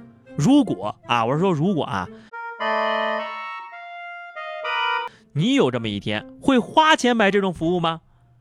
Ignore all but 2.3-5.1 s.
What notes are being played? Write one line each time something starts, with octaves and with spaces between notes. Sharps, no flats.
A#4
A3 D5 D#5 B5 C6
A#5 C#6 E6
F5
D#5 F5
A#4 B4 A#5 B5 D6 D#6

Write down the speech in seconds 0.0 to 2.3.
如果啊，我是说如果啊，